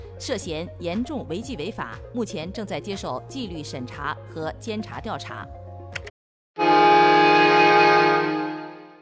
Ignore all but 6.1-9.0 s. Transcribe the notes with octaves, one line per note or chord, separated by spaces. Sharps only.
D#3 F3 G#4